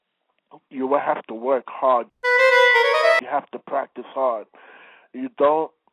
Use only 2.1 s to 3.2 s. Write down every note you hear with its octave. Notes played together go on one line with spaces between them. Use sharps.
B4
C5
B4
A#4
C#5
D#5
E5